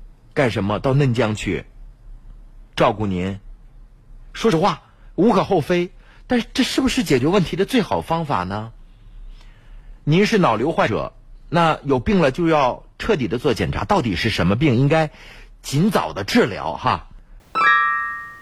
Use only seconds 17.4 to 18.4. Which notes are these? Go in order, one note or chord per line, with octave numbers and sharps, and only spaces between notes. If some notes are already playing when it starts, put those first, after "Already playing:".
D6 E6 G#6 A#6 E7